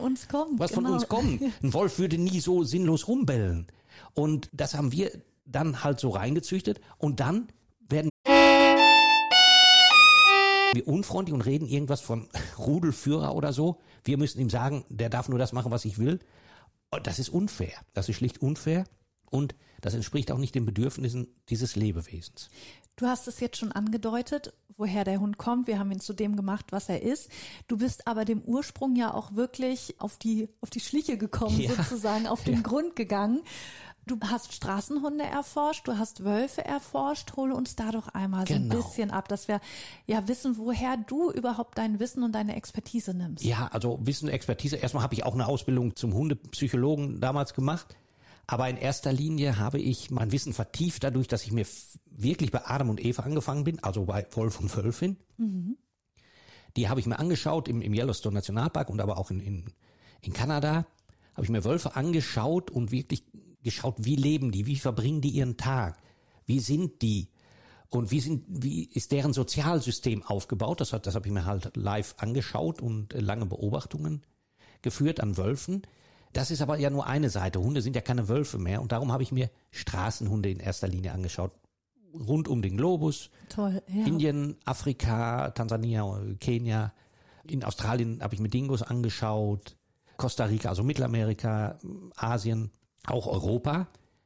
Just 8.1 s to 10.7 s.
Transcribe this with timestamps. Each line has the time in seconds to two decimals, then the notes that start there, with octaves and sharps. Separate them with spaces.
8.27 C#4 E4
8.78 A5
9.33 F#5
9.93 D#6
10.27 G4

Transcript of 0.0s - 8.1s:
uns kommt. was genau. von uns kommt. Ein Wolf würde nie so sinnlos rumbellen. Und das haben wir dann halt so reingezüchtet und dann werden